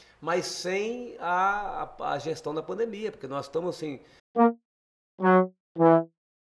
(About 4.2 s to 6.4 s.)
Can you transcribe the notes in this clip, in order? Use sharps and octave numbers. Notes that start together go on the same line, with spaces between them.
A#3
F#3
E3